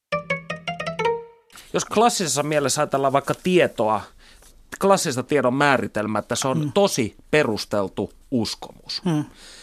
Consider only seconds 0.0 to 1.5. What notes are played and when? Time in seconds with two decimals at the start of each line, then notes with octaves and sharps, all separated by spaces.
0.13 D5
0.30 C#5
0.50 D#5
0.68 F5
0.80 D#5
0.87 E5
0.99 A4
1.05 A#4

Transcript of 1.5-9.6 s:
jos klassisessa mielessä ajatellaan vaikka tietoa, klassista tiedon määritelmää, että se on mm. tosi perusteltu uskomus, mm.